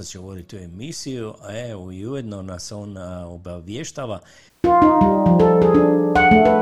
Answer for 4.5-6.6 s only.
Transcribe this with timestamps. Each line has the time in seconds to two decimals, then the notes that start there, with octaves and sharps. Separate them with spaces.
4.64 F4
4.82 D#4
5.01 G3
5.26 F3
5.40 A4
5.62 G#4
5.75 D4
6.15 F#5
6.31 A3
6.45 B4